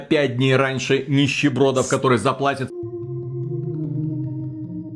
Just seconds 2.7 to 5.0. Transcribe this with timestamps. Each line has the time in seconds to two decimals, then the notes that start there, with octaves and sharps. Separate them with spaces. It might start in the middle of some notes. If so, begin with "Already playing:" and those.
Already playing: F4
2.83 A#2
3.03 C3
3.23 C3
3.43 D#3
3.63 D#3 F4
3.74 D#4
3.84 C3 D4
3.95 D#4
4.04 C3
4.24 A#2
4.44 A#2
4.64 F3